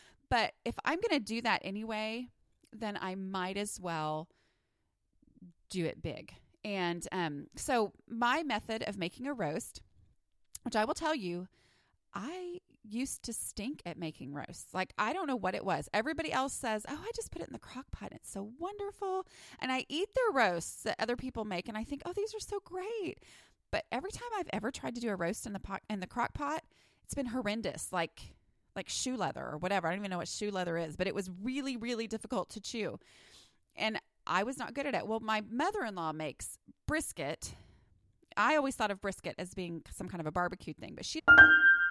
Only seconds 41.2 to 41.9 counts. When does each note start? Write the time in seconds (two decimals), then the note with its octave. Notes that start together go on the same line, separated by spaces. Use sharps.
41.28 F6
41.38 G6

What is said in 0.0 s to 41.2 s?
But if I'm going to do that anyway, then I might as well do it big. And um, so, my method of making a roast, which I will tell you, I used to stink at making roasts. Like, I don't know what it was. Everybody else says, Oh, I just put it in the crock pot. It's so wonderful. And I eat their roasts that other people make, and I think, Oh, these are so great. But every time I've ever tried to do a roast in the pot in the crock pot, it's been horrendous. Like, like shoe leather or whatever. I don't even know what shoe leather is, but it was really, really difficult to chew. And I was not good at it. Well, my mother in law makes brisket. I always thought of brisket as being some kind of a barbecue thing, but she